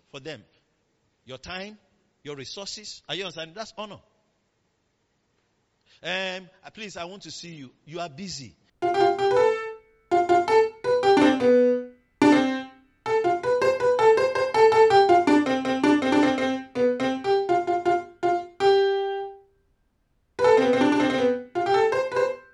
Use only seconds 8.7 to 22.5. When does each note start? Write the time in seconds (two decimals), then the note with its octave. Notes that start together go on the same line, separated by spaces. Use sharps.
8.82 F4
8.94 G4
9.00 F4
9.19 G4
9.31 B4
9.37 A4
10.11 F4
10.29 F4
10.48 A4
10.84 B4
11.03 G4
11.17 D4
11.22 C4
11.40 B3
12.22 D4
12.32 C4
13.06 A4
13.24 F4
13.43 B4
13.62 C5
13.80 B4
13.99 A4
14.17 C5
14.35 C5
14.54 A4
14.72 A4
14.90 G4
15.09 F4
15.27 D4
15.46 C4
15.65 C4
15.84 D4
16.02 C4
16.12 D4
16.23 C4
16.38 C4
16.75 B3
17.00 C4
17.24 G4
17.49 F4
17.67 F4
17.86 F4
18.23 F4
18.60 G4
20.39 B4
20.44 A4
20.57 C4
20.62 B3
20.73 C4
20.81 D4
20.92 D4
21.00 C4
21.10 C4
21.18 B3
21.55 F4
21.66 G4
21.74 A4
21.92 C5
22.12 B4
22.16 C5